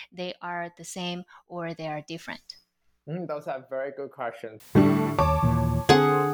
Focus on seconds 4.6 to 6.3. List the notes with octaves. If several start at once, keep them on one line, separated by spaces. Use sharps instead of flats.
A2 D3 G3 D4
D#2 C#5 A5 D6
D#2 A#2 E3
D3 C4 G#4 A4 F#5